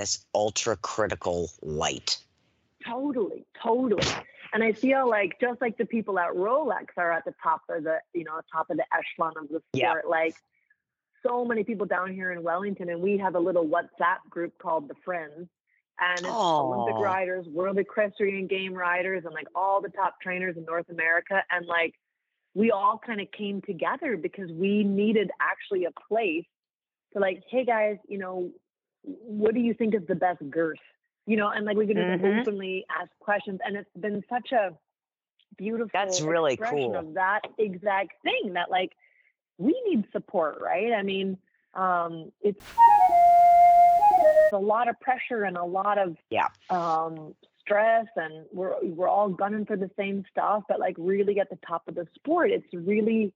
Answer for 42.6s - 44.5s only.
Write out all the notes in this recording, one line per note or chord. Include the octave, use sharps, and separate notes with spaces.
A#5
G#5
F#5
F5
G#5
F#5
F5
D#5
D#5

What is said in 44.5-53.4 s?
a lot of pressure and a lot of Yeah. um, stress, and we're we're all gunning for the same stuff. But like, really at the top of the sport, it's really